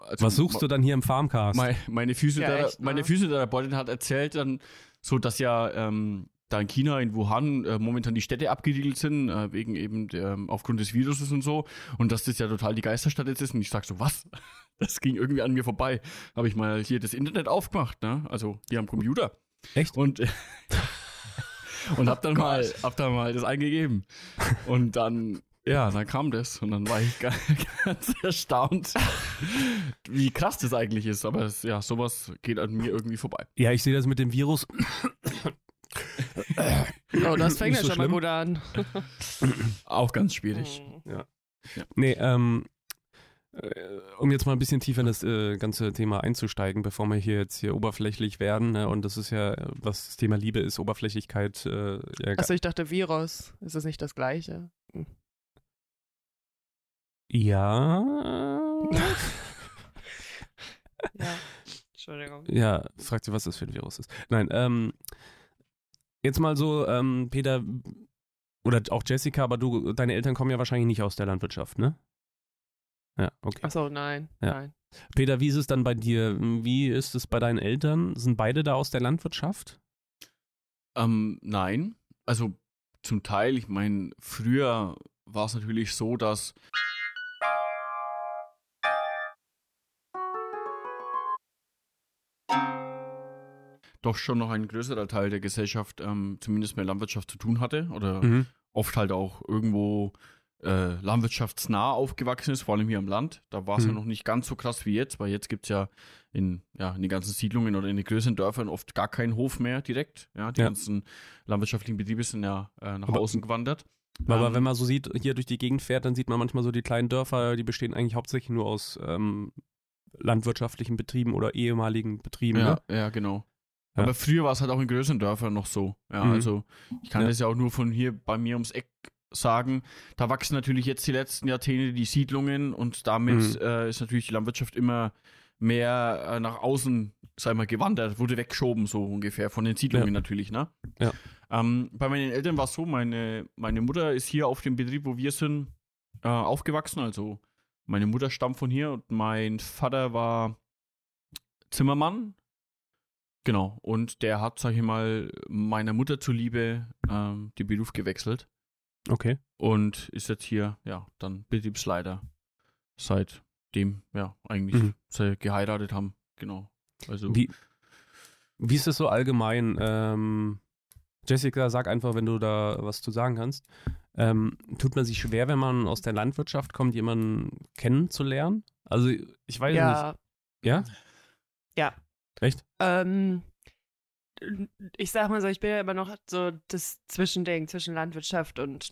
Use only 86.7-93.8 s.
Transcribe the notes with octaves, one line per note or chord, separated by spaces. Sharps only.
D#6 F6 F#6 G#6 A#6 C7
F#6
D#5 F5 G#5 C6 D6
D#5 F5 G5 G#5 D6 A6
F#4
A4
G#4
C#5
B4
C#6
C6
C#3 C4 C5 F#5 A#5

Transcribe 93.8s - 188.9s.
doch schon noch ein größerer Teil der Gesellschaft ähm, zumindest mit Landwirtschaft zu tun hatte oder Mhm. oft halt auch irgendwo äh, landwirtschaftsnah aufgewachsen ist, vor allem hier am Land. Da war es ja Mhm. noch nicht ganz so krass wie jetzt, weil jetzt gibt's ja in, ja in den ganzen Siedlungen oder in den größeren Dörfern oft gar keinen Hof mehr direkt. Ja, die Ja. ganzen landwirtschaftlichen Betriebe sind ja äh, nach Aber- außen gewandert. Aber Ähm, wenn man so sieht, hier durch die Gegend fährt, dann sieht man manchmal so die kleinen Dörfer, die bestehen eigentlich hauptsächlich nur aus ähm, landwirtschaftlichen Betrieben oder ehemaligen Betrieben. Ja, Ne? ja, genau. Ja. Aber früher war es halt auch in größeren Dörfern noch so. Ja, Mhm. also ich kann Ja. das ja auch nur von hier bei mir ums Eck sagen. Da wachsen natürlich jetzt die letzten Jahrzehnte die Siedlungen und damit Mhm. äh, ist natürlich die Landwirtschaft immer mehr äh, nach außen, sag mal, gewandert, wurde weggeschoben, so ungefähr, von den Siedlungen Ja. natürlich, ne? Ja. Ähm, bei meinen Eltern war es so, meine, meine Mutter ist hier auf dem Betrieb, wo wir sind, äh, aufgewachsen. Also meine Mutter stammt von hier und mein Vater war Zimmermann. Genau. Und der hat, sag ich mal, meiner Mutter zuliebe ähm, den Beruf gewechselt Okay. und ist jetzt hier, ja, dann Betriebsleiter. Seitdem, ja, eigentlich Mhm. sie geheiratet haben. Genau. Also Wie, wie ist es so allgemein? Ähm, Jessica, sag einfach, wenn du da was zu sagen kannst. Ähm, tut man sich schwer, wenn man aus der Landwirtschaft kommt, jemanden kennenzulernen? Also ich weiß nicht. Ja. Ja? Ja. Echt? Ähm, ich sag mal so, ich bin ja immer noch so das Zwischending zwischen Landwirtschaft und